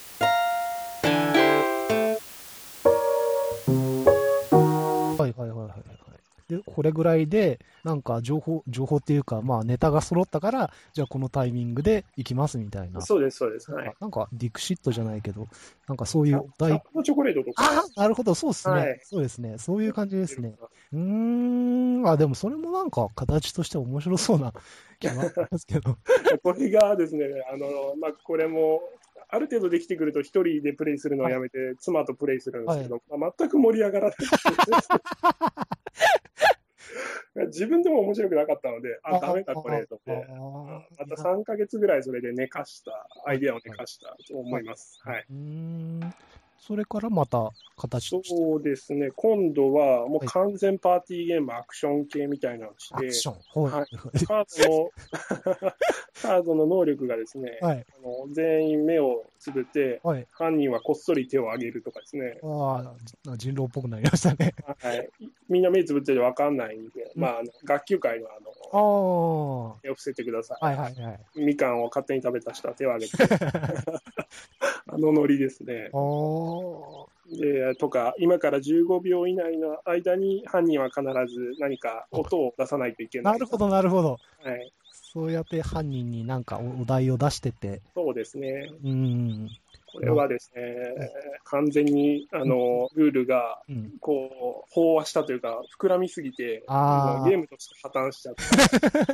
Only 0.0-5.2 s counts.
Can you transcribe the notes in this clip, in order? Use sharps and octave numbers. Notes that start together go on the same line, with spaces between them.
F5 A#5
D3 E3 A4 G#5
E4 G4 C5
A3
A#4 C#5 D5
C3
G#4 C#5
D#3 D#4 F#4 A#4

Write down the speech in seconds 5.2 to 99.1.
はいはいはいはいはい。で、これぐらいで、なんか情報、情報っていうか、まあネタが揃ったから、じゃあこのタイミングで行きますみたいな。そうです、そうです。はい。なんかディクシットじゃないけど、なんかそういチう大、ョコチョコレートとか。ああなるほど、そうですね、はいそうですね。そういう感じですね。うーん。あ、でもそれもなんか形として面白そうな気がしますけど。これがですね、あの、まあ、これも、ある程度できてくると一人でプレイするのをやめて、妻とプレイするんですけど、まあ、全く盛り上がらない。自分でも面白くなかったので、あ、ダメだこれとあ思って、あまた3ヶ月ぐらいそれで寝かした、アイデアを寝かしたと思います。はい。うーん。それからまた形と。そうですね、今度はもう完全パーティーゲーム、アクション系みたいなのをして、アクション。はい。カードの、カードの能力がですね、はい。あの全員目をつぶって、はい。犯人はこっそり手を挙げるとかですね、ああ、人狼っぽくなりましたね。はい、みんな目つぶってて分かんないんで、まあ、あの学級会のあのああ。は手を伏せてください、いはいはい。みかんを勝手に食べた人は手を挙げて、あのノリですね。でとか、今から15秒以内の間に犯人は必 ず何か音を出さないといけない。なるほど、なるほど。はい、そうやって犯人になんかおお題を出してて、そうですね。うん。これはですね、完全にあのルールがうん。こう飽和したというか、膨らみすぎて、あゲームとして破綻しちゃって、